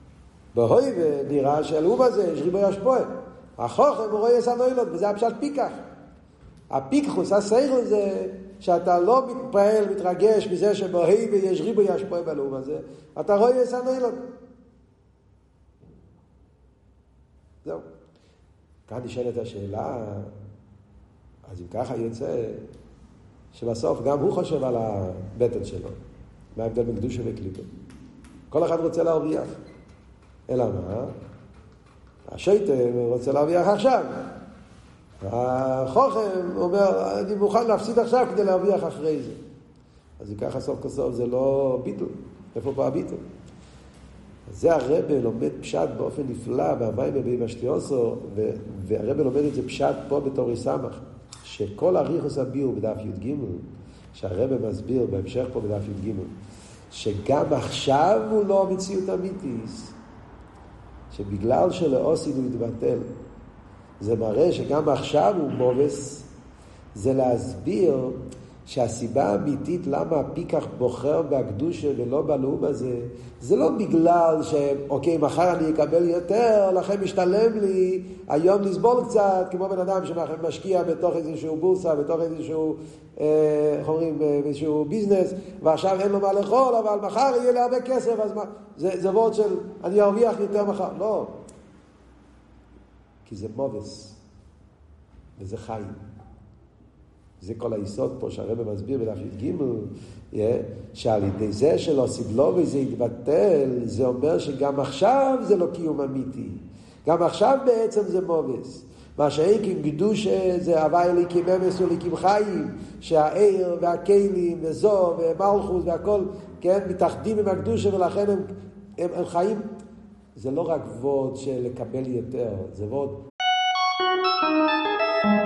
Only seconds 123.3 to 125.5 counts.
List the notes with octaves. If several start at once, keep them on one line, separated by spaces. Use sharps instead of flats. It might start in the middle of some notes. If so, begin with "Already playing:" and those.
F#5
C#6
F#4
E6
D#4
A5
G#4
E5
G#3